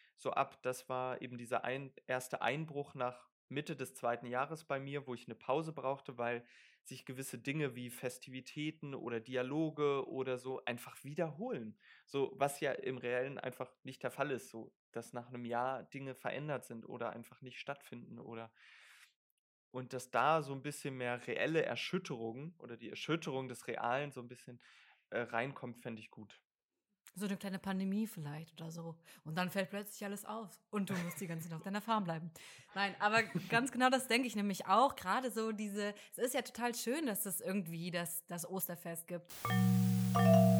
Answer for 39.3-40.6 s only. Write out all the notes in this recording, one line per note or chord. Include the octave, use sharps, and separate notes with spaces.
A#2
F#3
A#2 F#3 F5
E5
F5